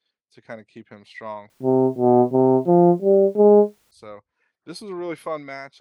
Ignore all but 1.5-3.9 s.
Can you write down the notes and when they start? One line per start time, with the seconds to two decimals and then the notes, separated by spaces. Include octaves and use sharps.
1.63 C3
1.98 B2
2.33 C3
2.67 F3
3.02 G3
3.37 G#3